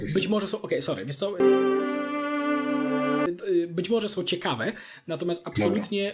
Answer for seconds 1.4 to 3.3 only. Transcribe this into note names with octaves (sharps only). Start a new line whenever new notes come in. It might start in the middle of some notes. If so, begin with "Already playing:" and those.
Already playing: D3 G3 C4 G4
D4
D3 C4
D4